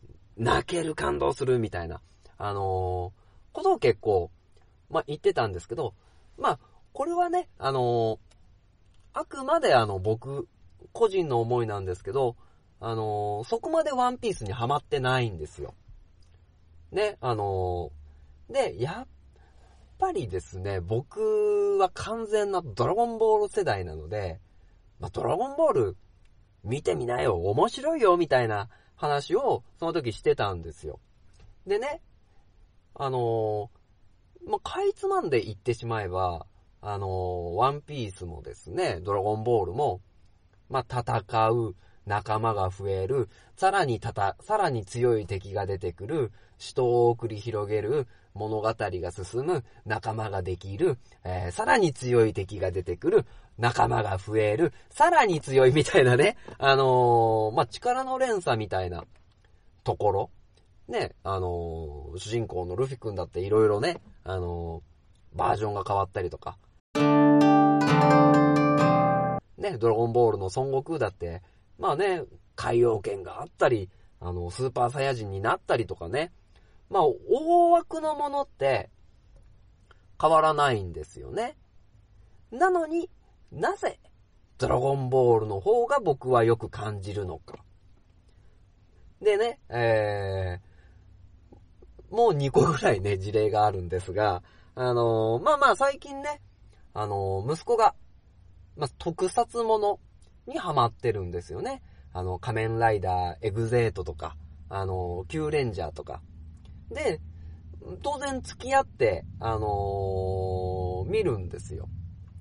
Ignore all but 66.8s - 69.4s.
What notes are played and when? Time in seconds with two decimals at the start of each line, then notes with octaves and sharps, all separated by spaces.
66.95 D3 A3 D4 A4
67.41 G4
67.81 B4
67.87 E2 D3 A3 C4 A4
68.01 D5
68.10 C5
68.34 C5
68.56 D5
68.78 E2 B2 G3 C4 C5